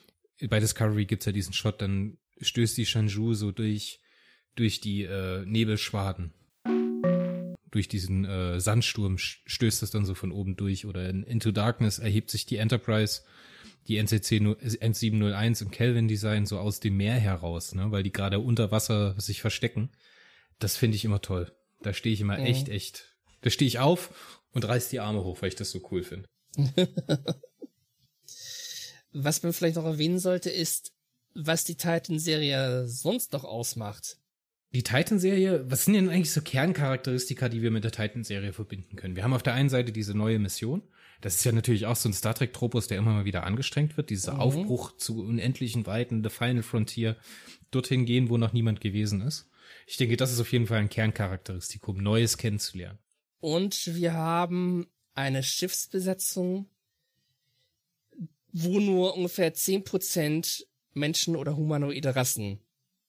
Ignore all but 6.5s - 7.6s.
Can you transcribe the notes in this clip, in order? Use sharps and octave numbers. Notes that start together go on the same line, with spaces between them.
A#3 D#4 F#4
F3